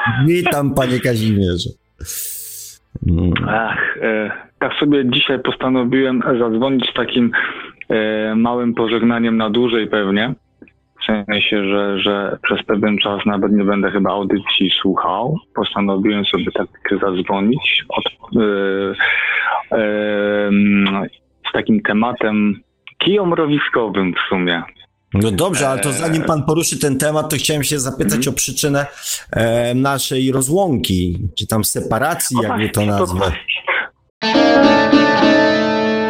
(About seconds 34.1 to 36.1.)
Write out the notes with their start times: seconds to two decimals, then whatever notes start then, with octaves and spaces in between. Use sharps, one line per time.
34.23 A3
34.34 A#3 C#4 D#4
34.55 C#4
34.63 A3 D4
34.92 A3 D4
35.17 G#3
35.21 A3 C#4 D#4